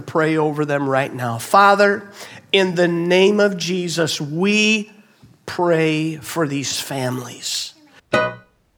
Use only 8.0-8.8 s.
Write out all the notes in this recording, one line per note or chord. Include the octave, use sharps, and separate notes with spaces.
B1 B4 D#5